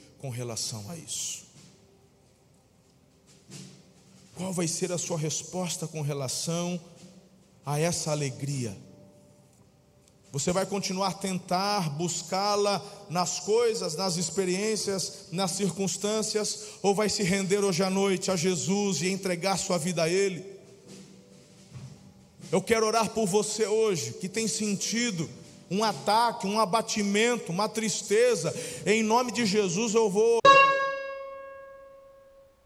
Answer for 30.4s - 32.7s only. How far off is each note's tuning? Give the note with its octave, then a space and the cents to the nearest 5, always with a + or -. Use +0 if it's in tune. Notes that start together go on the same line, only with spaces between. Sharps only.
C#5 -25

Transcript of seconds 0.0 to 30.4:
com relação a isso. Qual vai ser a sua resposta com relação a essa alegria? Você vai continuar a tentar buscá-la nas coisas, nas experiências, nas circunstâncias, ou vai se render hoje à noite a Jesus e entregar sua vida a Ele? Eu quero orar por você hoje que tem sentido um ataque, um abatimento, uma tristeza. Em nome de Jesus eu vou